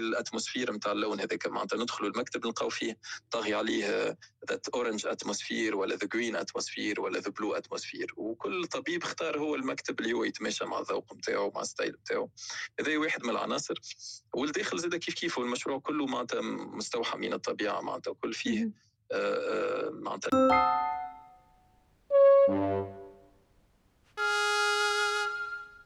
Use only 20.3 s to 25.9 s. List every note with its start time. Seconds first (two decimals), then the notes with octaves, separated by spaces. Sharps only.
20.32 C4 E6
20.50 F#5 A5 D#6 C7
22.10 C#5
22.48 G2
24.19 G#4 F6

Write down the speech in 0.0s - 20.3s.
atmosphere نتاع اللون هذاك. معناتها ندخلوا المكتب نلقاو فيه طاغي عليه that orange atmosphere ولا the green atmosphere ولا the blue atmosphere وكل طبيب اختار هو المكتب اللي هو يتماشى مع الذوق نتاعو مع ال style نتاعو هذا واحد من العناصر. والداخل زاد كيف كيف؟ والمشروع كله معناتها مستوحى من الطبيعة معناتها كل فيه معناتها